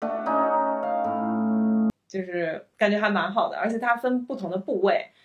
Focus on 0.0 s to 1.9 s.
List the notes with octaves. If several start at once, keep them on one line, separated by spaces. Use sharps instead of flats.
A3 D4 F#4
C#4 D#4 F#4
F5
A2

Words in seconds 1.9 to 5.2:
就是感觉还蛮好的。而且它分不同的部位，